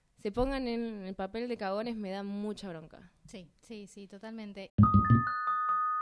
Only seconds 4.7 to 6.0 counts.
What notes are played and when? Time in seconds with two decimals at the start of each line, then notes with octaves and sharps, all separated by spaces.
4.78 G#2
4.83 D#6
4.94 G2
5.05 A6
5.10 A#2
5.27 F#6
5.47 D#6
5.69 D#6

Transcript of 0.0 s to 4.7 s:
se pongan en el papel de cagones me da mucha bronca. Sí, sí, sí, totalmente.